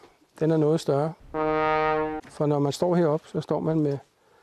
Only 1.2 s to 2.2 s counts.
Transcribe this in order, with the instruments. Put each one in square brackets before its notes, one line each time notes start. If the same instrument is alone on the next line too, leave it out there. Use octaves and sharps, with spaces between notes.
[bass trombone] D#3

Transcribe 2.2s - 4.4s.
For når man står heroppe, så står man med,